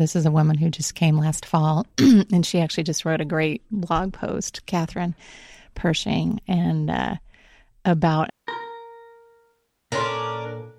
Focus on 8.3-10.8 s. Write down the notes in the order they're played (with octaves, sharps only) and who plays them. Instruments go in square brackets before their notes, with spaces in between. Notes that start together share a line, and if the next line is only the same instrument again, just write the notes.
[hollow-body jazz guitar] A#4
[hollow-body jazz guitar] A#2 A4 C6 [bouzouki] C#4 D4 A#4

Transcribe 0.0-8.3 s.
this is a woman who just came last fall, and she actually just wrote a great blog post, Catherine Pershing, and uh, about